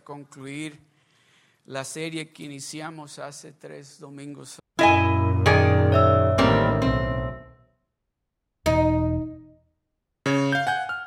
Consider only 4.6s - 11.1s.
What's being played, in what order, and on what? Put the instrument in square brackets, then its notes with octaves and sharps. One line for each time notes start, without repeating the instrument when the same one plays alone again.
[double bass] F#2 A#2 [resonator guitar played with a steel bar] E4 D#5 G#5
[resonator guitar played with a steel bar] D#3 G#4 D5
[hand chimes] C#5 E5 E6
[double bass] A1 D#3 [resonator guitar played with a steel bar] G3 A#3 C4
[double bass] B1 [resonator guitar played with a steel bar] C4
[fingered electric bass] E1 E2 B2 [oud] D#4
[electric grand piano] C#3 C#5
F5 G6
F#5 G#5 G6
F6